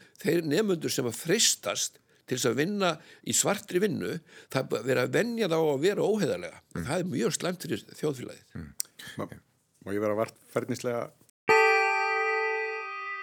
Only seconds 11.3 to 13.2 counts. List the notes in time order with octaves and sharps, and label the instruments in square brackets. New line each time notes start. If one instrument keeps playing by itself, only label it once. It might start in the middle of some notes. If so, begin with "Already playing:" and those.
[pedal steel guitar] G4 [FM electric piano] A4 A5 [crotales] D#6 B6 D#7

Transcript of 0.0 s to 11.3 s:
þeir nefnundur sem að fristast til þess að vinna í svartri vinnu það verður að vennja þá að vera óheðarlega mm. það er mjög slemt fyrir þjóðfélagið. Mm. og ég verður að vartferðnislega